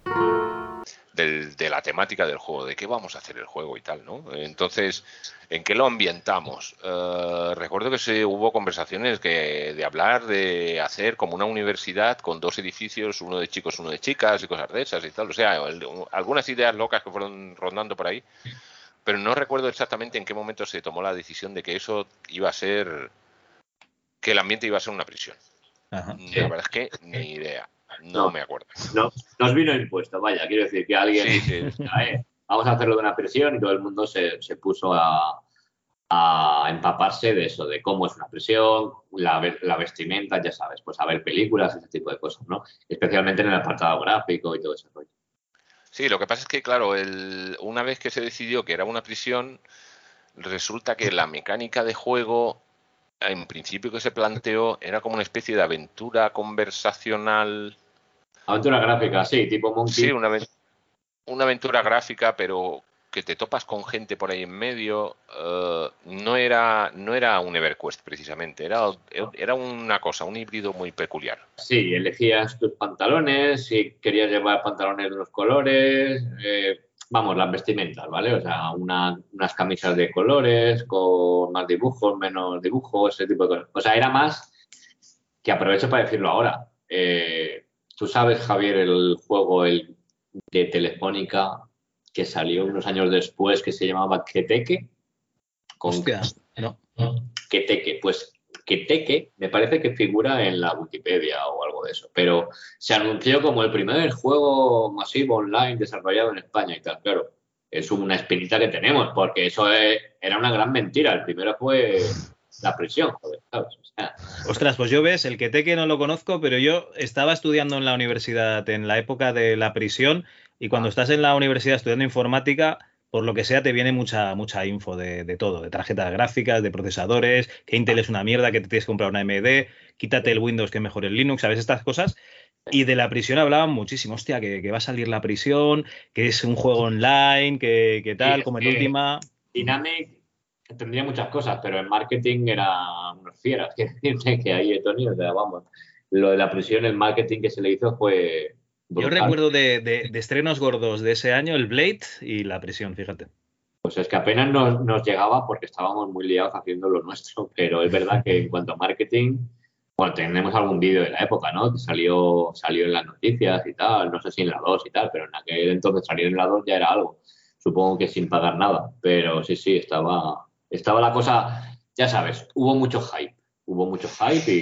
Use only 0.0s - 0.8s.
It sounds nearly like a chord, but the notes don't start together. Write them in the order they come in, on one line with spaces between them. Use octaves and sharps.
F#4 A#4 F4 A3